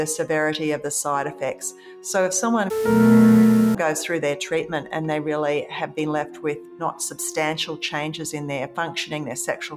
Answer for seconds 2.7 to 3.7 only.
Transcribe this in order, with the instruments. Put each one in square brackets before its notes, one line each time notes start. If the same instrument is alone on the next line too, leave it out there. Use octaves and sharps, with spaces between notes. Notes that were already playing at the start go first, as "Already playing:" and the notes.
Already playing: [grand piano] A4
[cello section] B2 F#3 A3 [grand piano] A#4